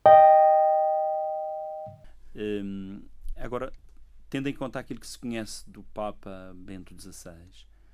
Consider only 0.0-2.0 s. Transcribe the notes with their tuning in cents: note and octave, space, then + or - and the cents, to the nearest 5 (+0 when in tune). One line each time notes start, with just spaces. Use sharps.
D#5 -10 G5 +0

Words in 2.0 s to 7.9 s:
Um, agora, tendo em conta aquilo que se conhece do Papa Bento XVI,